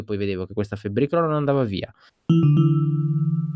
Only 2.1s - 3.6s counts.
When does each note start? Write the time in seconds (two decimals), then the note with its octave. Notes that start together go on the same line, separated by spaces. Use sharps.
2.30 E3
2.43 D3
2.57 E3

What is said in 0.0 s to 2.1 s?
poi vedevo che questa febbricola non andava via.